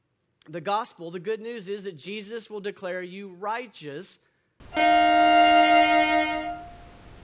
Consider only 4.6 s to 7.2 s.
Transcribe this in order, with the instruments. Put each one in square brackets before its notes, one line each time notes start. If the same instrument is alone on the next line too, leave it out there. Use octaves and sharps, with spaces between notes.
[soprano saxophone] D#4 [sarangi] F5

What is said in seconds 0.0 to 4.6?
The gospel, the good news is that Jesus will declare you righteous